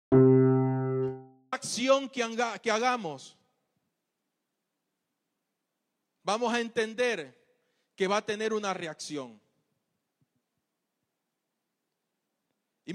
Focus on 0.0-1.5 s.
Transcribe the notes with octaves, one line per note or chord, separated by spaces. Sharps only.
C3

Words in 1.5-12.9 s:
acción que, que hagamos vamos a entender que va a tener una reacción. Y